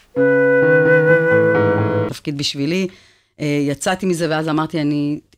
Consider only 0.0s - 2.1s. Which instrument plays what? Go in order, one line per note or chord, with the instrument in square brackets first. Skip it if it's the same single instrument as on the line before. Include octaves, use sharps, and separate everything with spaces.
[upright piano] C#3 [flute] B4
[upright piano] D#3
D#3
E3
A2
G#2
A2